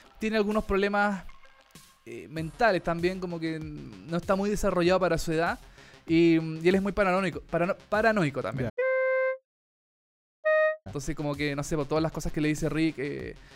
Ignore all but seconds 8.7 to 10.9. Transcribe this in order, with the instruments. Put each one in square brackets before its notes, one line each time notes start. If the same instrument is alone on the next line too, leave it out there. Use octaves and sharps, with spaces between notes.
[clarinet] B4
C5
D#5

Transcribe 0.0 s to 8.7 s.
tiene algunos problemas eh, mentales también, como que no está muy desarrollado para su edad. Y, y él es muy paranoico, parano- paranoico también.